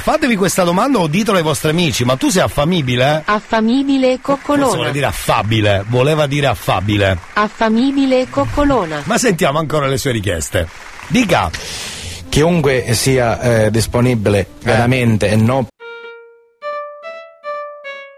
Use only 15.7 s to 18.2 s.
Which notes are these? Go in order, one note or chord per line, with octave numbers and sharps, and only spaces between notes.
A#4
D5
E5
D5
C#5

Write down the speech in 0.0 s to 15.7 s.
fatevi questa domanda o ditelo ai vostri amici, ma tu sei affamibile? Affamibile e Forse vuole coccolona. dire affabile, voleva dire affabile. Affamibile e coccolona. Ma sentiamo ancora le sue richieste. Dica. Chiunque sia eh, disponibile veramente e non